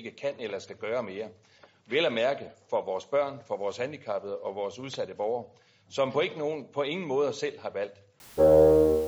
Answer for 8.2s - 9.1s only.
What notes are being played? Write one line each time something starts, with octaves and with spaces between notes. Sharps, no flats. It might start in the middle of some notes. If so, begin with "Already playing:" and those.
D#2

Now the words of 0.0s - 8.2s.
ikke kan eller skal gøre mere. Vel at mærke for vores børn, for vores handicappede og vores udsatte borgere, som på, ikke nogen, på ingen måde selv har valgt,